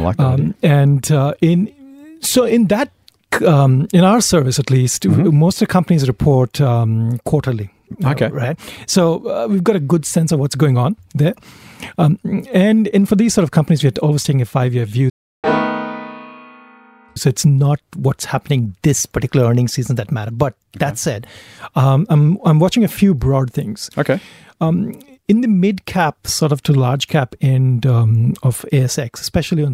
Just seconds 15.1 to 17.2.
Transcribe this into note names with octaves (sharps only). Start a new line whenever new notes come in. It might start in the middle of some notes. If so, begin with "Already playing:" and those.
D#3 A3 B3